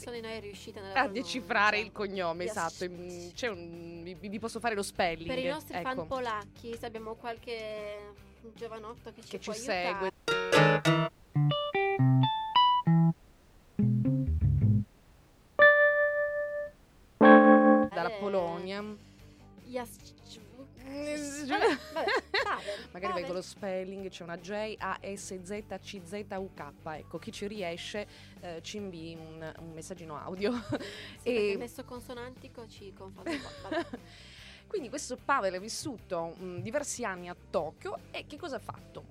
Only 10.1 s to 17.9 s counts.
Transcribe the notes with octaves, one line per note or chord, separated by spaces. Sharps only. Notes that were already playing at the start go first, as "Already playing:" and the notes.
F#3 A#4
D#3 G#3 D4 A4 B4 C#5
D#3 E3
D3
D5
G4
C3
A5
B5
E3
B2 G#3
C#3 C4
D#2
C#2 G2 C#3
A1 G#2 B2 G#3
D5 A6
A3 D4 C5 G5 C#6 G#6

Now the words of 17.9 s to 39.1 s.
dalla Polonia. Eh, Vabbè, vabbè, Pavel, Magari vengo lo spelling, c'è una J A S Z C Z U K. Ecco, chi ci riesce eh, ci invii un, un messaggino audio. Sì, e- messo consonantico ci confonde un po'. Quindi questo Pavel ha vissuto mh, diversi anni a Tokyo e che cosa ha fatto?